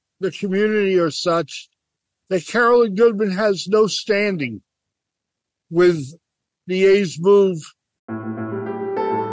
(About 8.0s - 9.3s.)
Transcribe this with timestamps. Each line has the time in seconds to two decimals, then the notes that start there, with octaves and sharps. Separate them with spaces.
8.08 A2
8.23 A2
8.37 A2
8.52 G3
8.66 G3 G4
8.81 G3
8.97 G3 A4
9.10 A2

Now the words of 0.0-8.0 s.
the community are such that Carolyn Goodman has no standing with the A's move